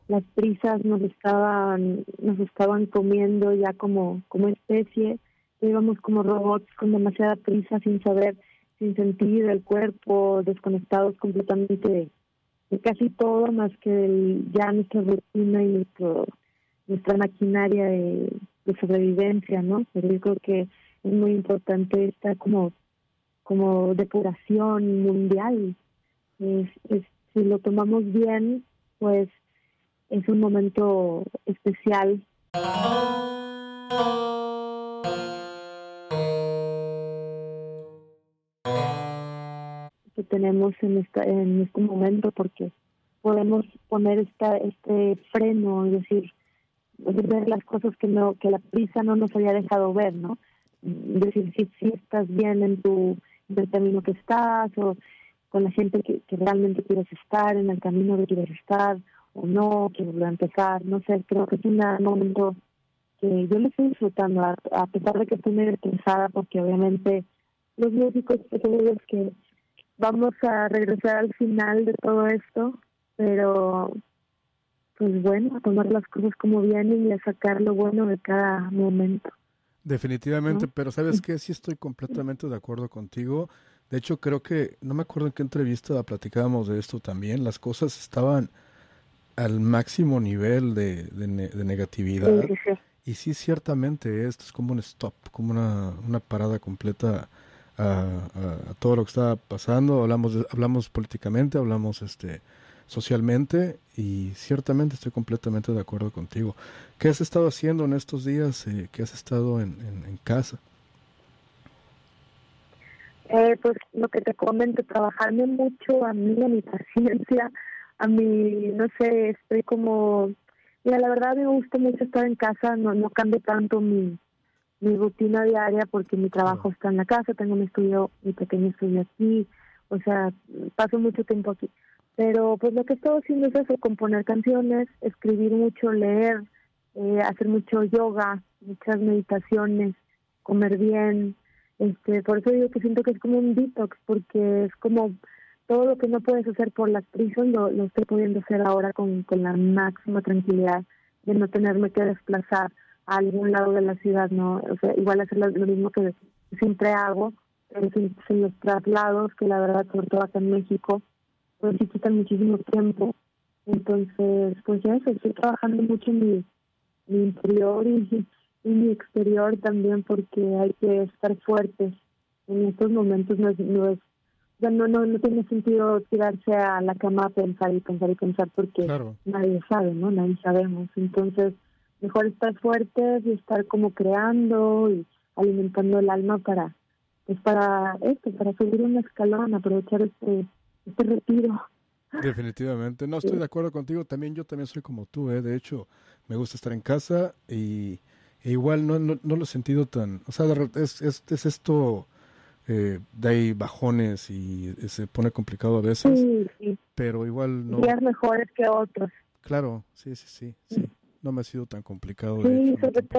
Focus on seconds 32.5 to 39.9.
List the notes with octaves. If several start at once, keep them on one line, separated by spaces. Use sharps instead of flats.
F3
F#3
G#3
A#3
B3
B3
A#3
F3
D#3
B2
D3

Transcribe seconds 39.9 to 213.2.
que tenemos en esta en este momento porque podemos poner esta este freno, es decir, ver las cosas que no que la prisa no nos había dejado ver, ¿no? Decir, si, si estás bien en tu el camino que estás o con la gente que, que realmente quieres estar, en el camino que quieres estar o no, que volver a empezar, no sé, creo que es un momento que yo lo estoy disfrutando, a, a pesar de que estoy medio cansada, porque obviamente los músicos creemos que vamos a regresar al final de todo esto, pero pues bueno, a tomar las cosas como vienen y a sacar lo bueno de cada momento. Definitivamente, ¿no? pero ¿sabes qué? Sí estoy completamente de acuerdo contigo. De hecho, creo que, no me acuerdo en qué entrevista platicábamos de esto también, las cosas estaban al máximo nivel de, de, ne- de negatividad. Sí, sí, sí. Y sí, ciertamente, esto es como un stop, como una, una parada completa a, a- a todo lo que está pasando. Hablamos, de- hablamos políticamente, hablamos este socialmente y ciertamente estoy completamente de acuerdo contigo. ¿Qué has estado haciendo en estos días? Eh, ¿Qué has estado en, en, en casa? Eh, pues lo que te comento, trabajarme mucho a mí, a mi paciencia, a mi, no sé, estoy como, mira, la verdad me gusta mucho estar en casa, no, no cambio tanto mi, mi rutina diaria porque mi trabajo está en la casa, tengo mi estudio, mi pequeño estudio aquí, o sea, paso mucho tiempo aquí. Pero pues lo que estoy haciendo es eso, componer canciones, escribir mucho, leer, eh, hacer mucho yoga, muchas meditaciones, comer bien, este, por eso digo que siento que es como un detox, porque es como todo lo que no puedes hacer por las prisas lo, estoy pudiendo hacer ahora con, con la máxima tranquilidad de no tenerme que desplazar a algún lado de la ciudad, ¿no? O sea, igual hacer lo, mismo que siempre hago, pero sin, sin los traslados, que la verdad, sobre todo acá en México, pues sí quitan muchísimo tiempo. Entonces, pues ya estoy trabajando mucho en mi, mi interior y, y mi exterior también porque hay que estar fuertes en estos momentos no es, no es ya no, no no tiene sentido tirarse a la cama a pensar y pensar y pensar porque Claro. nadie sabe no nadie sabemos entonces mejor estar fuertes y estar como creando y alimentando el alma para pues para esto para subir un escalón aprovechar este este retiro Definitivamente. No, estoy de acuerdo contigo. También yo también soy como tú, ¿eh? De hecho, me gusta estar en casa y e igual no, no, no lo he sentido tan... O sea, es, es, es esto... Eh, de ahí bajones y se pone complicado a veces, sí sí pero igual no... días mejores que otros Claro, sí, sí, sí, sí. No me ha sido tan complicado. de Sí, hecho, sobre tampoco.